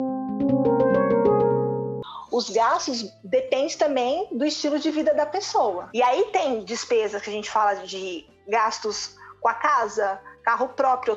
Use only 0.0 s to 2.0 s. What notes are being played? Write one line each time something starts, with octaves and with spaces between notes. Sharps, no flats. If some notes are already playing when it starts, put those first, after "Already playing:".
Already playing: C4
G#3
G#3
C#4
C3 C4
A#3 A#4
C5
G3 C#5
A#3 A#4
G#4
C3
A#4
C3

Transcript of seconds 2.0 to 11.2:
os gastos dependem também do estilo de vida da pessoa. E aí tem despesas que a gente fala de gastos com a casa, carro próprio,